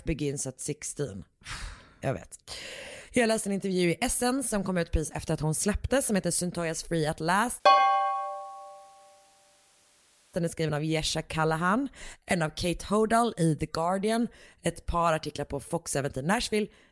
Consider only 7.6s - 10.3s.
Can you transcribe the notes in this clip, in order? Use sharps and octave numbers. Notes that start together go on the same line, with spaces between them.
D5 G5 C#6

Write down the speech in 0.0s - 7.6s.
begins at 16. Jag vet. Jag läste en intervju i Essence som kom ut precis efter att hon släpptes som heter Syntoyas Free at Last.